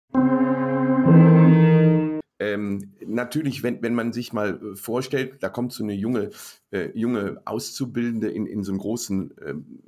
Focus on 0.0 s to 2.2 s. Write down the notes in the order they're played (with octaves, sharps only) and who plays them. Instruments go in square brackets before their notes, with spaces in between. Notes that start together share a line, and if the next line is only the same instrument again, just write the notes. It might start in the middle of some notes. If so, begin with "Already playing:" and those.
[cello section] C#3 [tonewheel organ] C4
[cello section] D#3 [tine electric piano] E3 A4